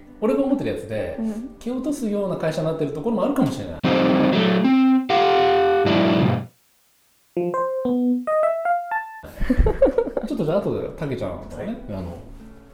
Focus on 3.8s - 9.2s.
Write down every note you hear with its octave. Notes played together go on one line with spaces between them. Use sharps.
F3 G3 C4 D#4 C5
F#3 A3
C4
G4 F5 F#5
G#2 F#3 D4 E4
G2 B2 F3
F3
C5
B3
D#5
E5
F5
A5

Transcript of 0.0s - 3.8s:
俺が思ってるやつで、うん。蹴落とすような会社になってるところもあるかもしれない。